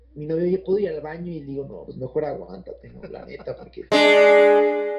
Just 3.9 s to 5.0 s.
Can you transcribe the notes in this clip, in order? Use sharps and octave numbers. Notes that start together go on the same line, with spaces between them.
G#3 D4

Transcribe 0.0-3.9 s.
mi novia ya puedo ir al baño y digo, no, pues mejor aguántate. La neta, porque